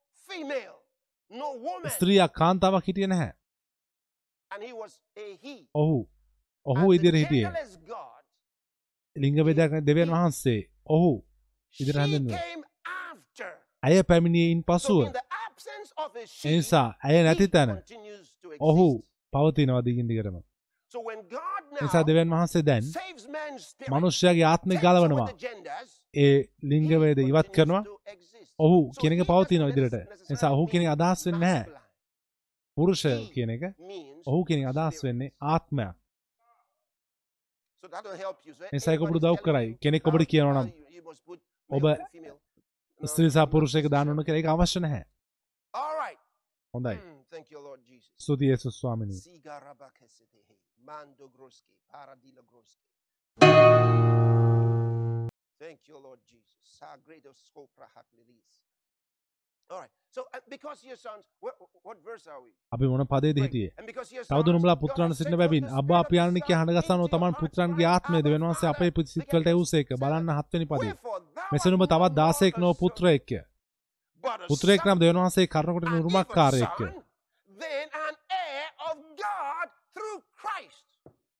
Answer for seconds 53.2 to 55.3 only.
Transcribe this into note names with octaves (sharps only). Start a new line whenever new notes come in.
A#2 D#3 F#4 D#5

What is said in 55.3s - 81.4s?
Thank you, Lord Jesus. Sa greater scopra hakliris. All අපි මොන පදේද. හිටියේ තවද නුඹලා sent සිටින බැවින් අබ්බා පියාණන් කිය හඬගස්සනෝ into තමන් පුත්‍රන්ගේ hearts, ආත්මය crying, දෙවන් Abba, වහන්සේ අපේ. සිත්වලට verse බලන්න. හත්වෙනි පදේ මෙසේ නුඹ තවත් more දාසයෙක් a නොව servant, පුත්‍රයෙක්ය පුත්‍රයෙක් නම් දෙවන් වහන්සේ Christ.